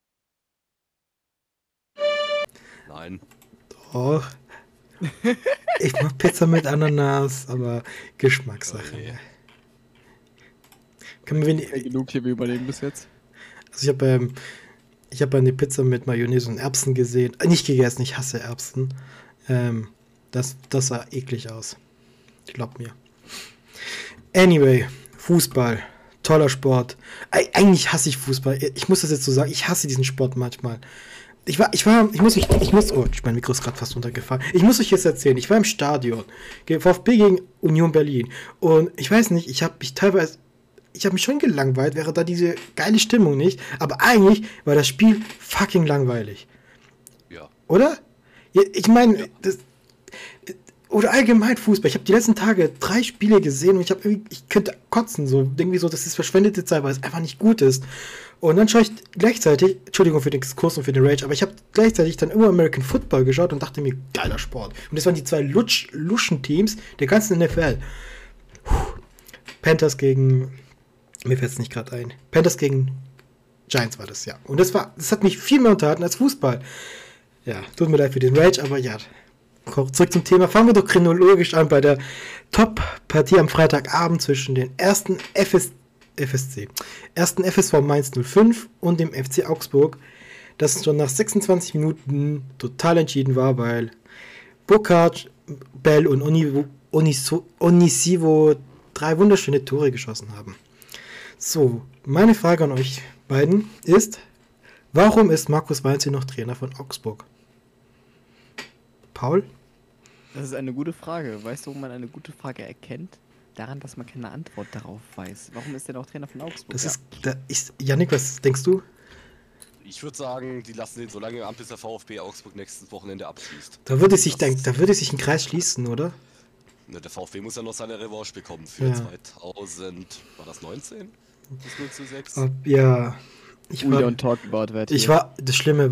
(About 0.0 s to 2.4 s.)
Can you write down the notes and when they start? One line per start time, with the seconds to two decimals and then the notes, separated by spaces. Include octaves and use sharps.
1.98 D5